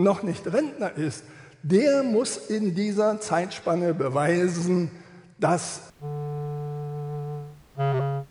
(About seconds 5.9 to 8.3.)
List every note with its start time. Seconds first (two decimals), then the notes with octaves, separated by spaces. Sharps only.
6.01 D3
7.78 C#3
7.93 C3
8.00 C#3